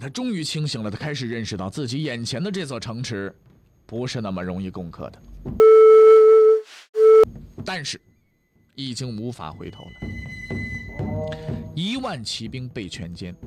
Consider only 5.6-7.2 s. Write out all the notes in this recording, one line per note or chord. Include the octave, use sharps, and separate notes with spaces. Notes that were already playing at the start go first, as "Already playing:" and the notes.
Already playing: A4
A4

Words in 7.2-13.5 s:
但是已经无法回头了。一万骑兵被全歼，